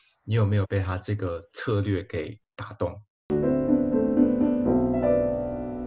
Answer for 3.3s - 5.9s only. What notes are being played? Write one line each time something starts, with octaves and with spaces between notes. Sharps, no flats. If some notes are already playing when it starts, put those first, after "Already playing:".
Already playing: D2 D3 D4 F#4
C4 E4
B3 D4
A3 C4
B3 D4
B3 D4
B1 B2 C4 E4
E5
B4 D5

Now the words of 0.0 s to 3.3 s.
你有没有被他这个策略给打动？